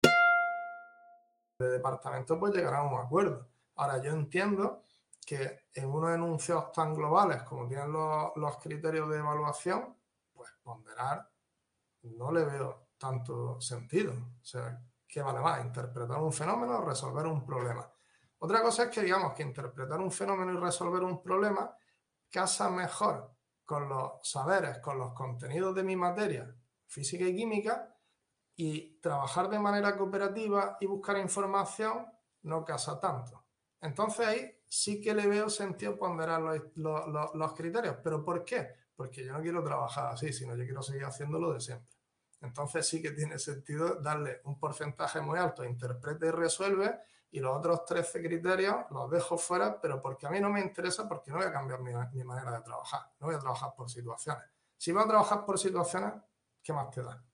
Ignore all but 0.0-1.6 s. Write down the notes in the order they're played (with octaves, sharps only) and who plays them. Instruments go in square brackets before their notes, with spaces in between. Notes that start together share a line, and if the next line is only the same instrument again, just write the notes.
[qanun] F5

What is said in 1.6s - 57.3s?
de departamento pues llegará a un acuerdo. Ahora, yo entiendo que en unos enunciados tan globales como tienen los, los criterios de evaluación, pues ponderar no le veo tanto sentido. O sea, ¿qué vale más? ¿Interpretar un fenómeno o resolver un problema? Otra cosa es que digamos que interpretar un fenómeno y resolver un problema casa mejor con los saberes, con los contenidos de mi materia, física y química, y trabajar de manera cooperativa y buscar información no casa tanto. Entonces ahí sí que le veo sentido ponderar los, los, criterios. ¿Pero por qué? Porque yo no quiero trabajar así, sino yo quiero seguir haciéndolo de siempre. Entonces sí que tiene sentido darle un porcentaje muy alto, interprete y resuelve, y los otros 13 criterios los dejo fuera, pero porque a mí no me interesa, porque no voy a cambiar mi, mi manera de trabajar, no voy a trabajar por situaciones. Si voy a trabajar por situaciones, ¿qué más te da?